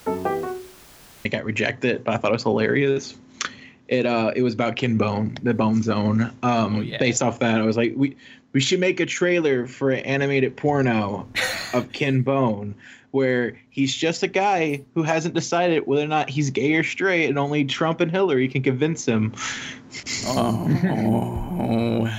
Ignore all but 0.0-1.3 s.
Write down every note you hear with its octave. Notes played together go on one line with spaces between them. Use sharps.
F#2 A4
E3 B3 G4
F#4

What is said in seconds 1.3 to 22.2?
it got rejected, but I thought it was hilarious. It uh it was about Ken Bone, the Bone Zone. Um, Oh, yeah. based off that, I was like, we we should make a trailer for an animated porno of Ken Bone, where he's just a guy who hasn't decided whether or not he's gay or straight, and only Trump and Hillary can convince him. Oh,